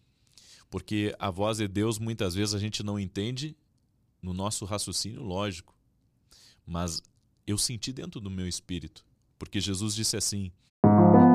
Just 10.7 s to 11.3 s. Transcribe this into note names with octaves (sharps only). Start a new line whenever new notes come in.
G#2
F3
B3